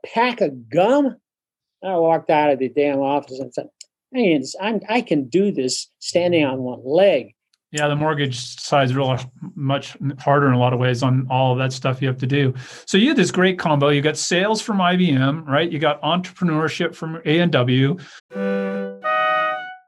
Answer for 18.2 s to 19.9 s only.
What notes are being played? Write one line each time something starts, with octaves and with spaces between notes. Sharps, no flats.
G3 B4
D#5 F#5